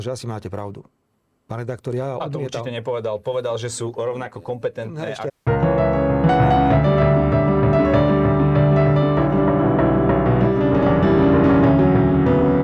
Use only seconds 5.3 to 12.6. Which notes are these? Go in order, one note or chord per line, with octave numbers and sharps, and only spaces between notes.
C#2 A#4
E3 C#5
C#2 E5
C#3 C#5
C#2
E3
F#5
C#2
F#5
C#3
D2 E5
G3 D5
D2 E5
D3
D2 E5
G3
D2
E5
D3
C#5
D2 D5
G3
D2
D3
D2 D5
G3 E5
D2
D5
D3
B1 E4
G3
D4
B1
E4
B2
B1 E4
G3
B1
B2
G3 E4
C#3 D4
F#1 C#4
D4
E2
G3 E4
C#3
D4
F#1
C#4
E2
D2 C#4
F#3
D2
C#3
D2 B3
F#3 C#4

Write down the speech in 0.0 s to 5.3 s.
že asi máte pravdu. Pán redaktor, ja A to určite nepovedal. Povedal, že sú rovnako kompetentné. No, ešte